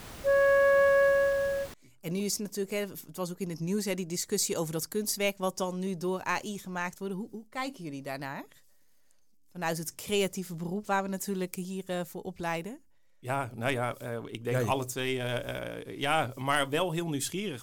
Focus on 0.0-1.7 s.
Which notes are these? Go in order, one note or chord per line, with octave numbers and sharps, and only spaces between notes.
C#5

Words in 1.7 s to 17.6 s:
En nu is het natuurlijk, hè, het was ook in het nieuws, hè, die discussie over dat kunstwerk wat dan nu door AI gemaakt wordt. Hoe, hoe kijken jullie daarnaar? Vanuit het creatieve beroep waar we natuurlijk hier uh, voor opleiden. Ja, nou ja, uh, ik denk alle twee, uh, ja, maar wel heel nieuwsgierig.